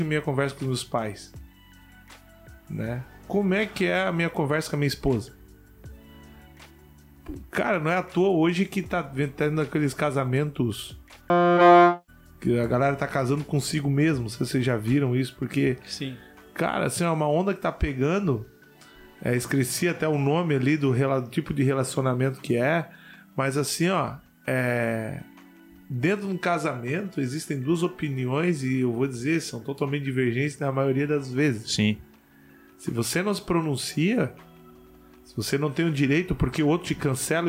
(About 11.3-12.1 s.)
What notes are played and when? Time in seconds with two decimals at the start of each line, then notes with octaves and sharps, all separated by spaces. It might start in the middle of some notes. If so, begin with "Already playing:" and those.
Already playing: F3
11.59 F3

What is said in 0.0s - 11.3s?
a minha conversa com meus pais? Né? Como é que é a minha conversa com a minha esposa? Cara, não é à toa hoje que tá tendo aqueles casamentos